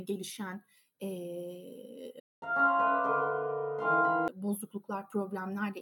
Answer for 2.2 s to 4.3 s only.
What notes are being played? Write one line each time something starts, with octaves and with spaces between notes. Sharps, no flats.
F5 A#5
C#4 A#5 C6
B4 D5 E5
D3 A#4 D#5
D#3 E3 F5 C6
B5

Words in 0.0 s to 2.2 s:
gelişen, eee,